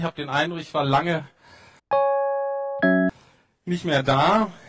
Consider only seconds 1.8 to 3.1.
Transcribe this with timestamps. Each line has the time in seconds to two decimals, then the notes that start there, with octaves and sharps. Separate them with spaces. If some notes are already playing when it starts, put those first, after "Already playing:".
1.91 C#5 G#5
2.82 F#3 C#4 E5 G#6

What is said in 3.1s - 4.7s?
nicht mehr da.